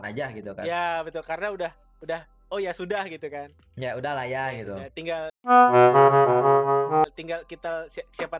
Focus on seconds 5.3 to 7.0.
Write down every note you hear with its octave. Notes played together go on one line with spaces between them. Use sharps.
B3
B2
C#3
C#3
B2
C#3
C#3
D#3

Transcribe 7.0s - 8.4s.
tinggal kita si- siapa